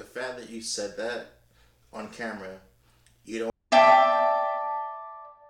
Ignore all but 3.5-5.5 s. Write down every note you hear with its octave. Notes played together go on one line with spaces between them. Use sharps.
D5 E5 G5 A5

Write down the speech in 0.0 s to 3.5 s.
fact that you said that on camera, you don't